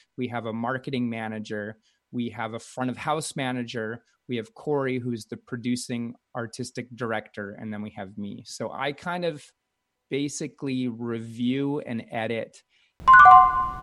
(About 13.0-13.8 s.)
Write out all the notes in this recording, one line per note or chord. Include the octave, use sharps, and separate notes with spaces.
C6
F#6
D6
F#5
C6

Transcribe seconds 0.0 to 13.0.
we have a marketing manager, we have a front of house manager, we have Corey, who's the producing artistic director, and then we have me. So I kind of basically review and edit